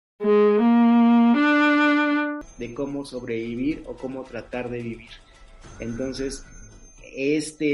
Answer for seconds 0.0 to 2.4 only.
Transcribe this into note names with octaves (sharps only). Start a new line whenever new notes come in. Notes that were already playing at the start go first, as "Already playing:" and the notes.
G#3
A#3
D4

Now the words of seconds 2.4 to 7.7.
de cómo sobrevivir o cómo tratar de vivir. Entonces, este